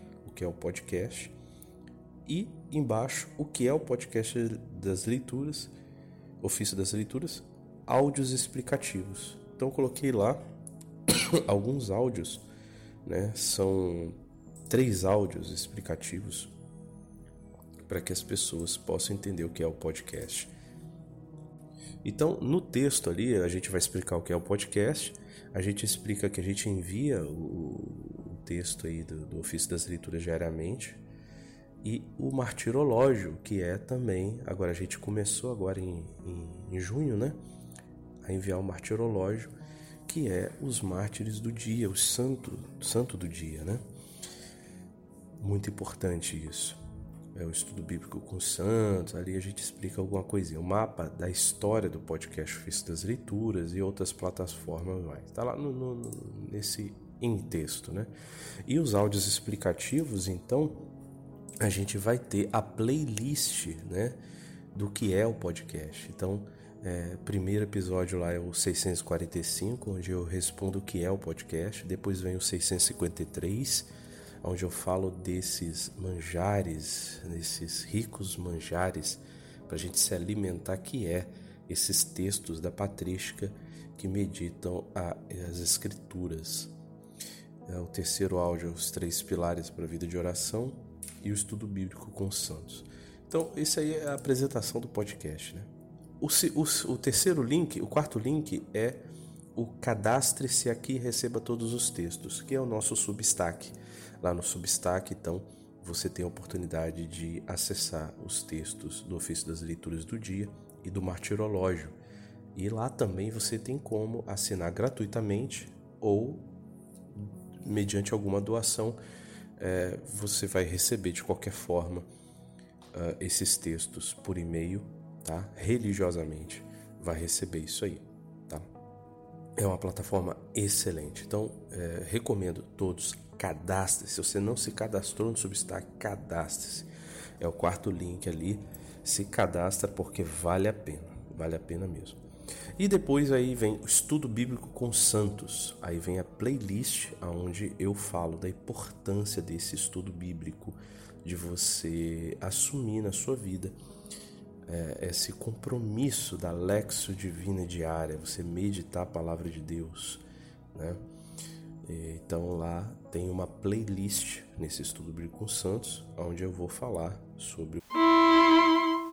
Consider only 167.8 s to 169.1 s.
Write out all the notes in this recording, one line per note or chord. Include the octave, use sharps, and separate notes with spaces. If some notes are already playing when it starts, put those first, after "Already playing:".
E4 C6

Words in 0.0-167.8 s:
o que é o podcast. E embaixo o que é o podcast das leituras, ofício das leituras, áudios explicativos. Então coloquei lá alguns áudios, né? São três áudios explicativos para que as pessoas possam entender o que é o podcast. Então, no texto ali, a gente vai explicar o que é o podcast, a gente explica que a gente envia o, o texto aí do, do ofício das leituras diariamente e o martirológio, que é também, agora a gente começou agora em, em, em junho, né, a enviar o martirológio, que é os mártires do dia, o santo, santo do dia, né? Muito importante isso. É o estudo bíblico com santos, ali a gente explica alguma coisinha. O mapa da história do podcast Ofício das Leituras e outras plataformas mais. Está lá no, no, nesse em texto, né? E os áudios explicativos, então, a gente vai ter a playlist, né? Do que é o podcast. Então, é, primeiro episódio lá é o 645, onde eu respondo o que é o podcast. Depois vem o 653, onde eu falo desses manjares, desses ricos manjares, para a gente se alimentar, que é esses textos da patrística que meditam a, as escrituras. É, o terceiro áudio, os três pilares para a vida de oração e o estudo bíblico com os santos. Então, isso aí é a apresentação do podcast, né? O, o, o terceiro link, o quarto link é o cadastre-se aqui e receba todos os textos, que é o nosso Substack. Lá no Substack, então, você tem a oportunidade de acessar os textos do ofício das leituras do dia e do martirológio. E lá também você tem como assinar gratuitamente ou mediante alguma doação, é, você vai receber de qualquer forma uh, esses textos por e-mail tá? Religiosamente vai receber isso aí, tá? É uma plataforma excelente. Então, é, recomendo todos cadastre-se. Se você não se cadastrou no Substack, cadastre-se. É o quarto link ali. Se cadastra porque vale a pena, vale a pena mesmo. E depois aí vem o estudo bíblico com santos. Aí vem a playlist onde eu falo da importância desse estudo bíblico, de você assumir na sua vida é, esse compromisso da lexo divina diária, você meditar a palavra de Deus, né? Então lá tem uma playlist nesse estudo bíblico com santos, onde eu vou falar sobre